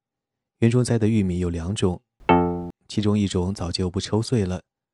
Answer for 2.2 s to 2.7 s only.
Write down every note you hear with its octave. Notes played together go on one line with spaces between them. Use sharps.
F2 A4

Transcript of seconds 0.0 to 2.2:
园中栽的玉米有两种。